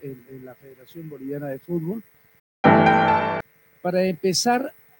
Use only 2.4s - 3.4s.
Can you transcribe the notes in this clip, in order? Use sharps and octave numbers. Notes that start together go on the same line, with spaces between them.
G1 G2 E3 A3 G5
G5
A5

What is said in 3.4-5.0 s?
para empezar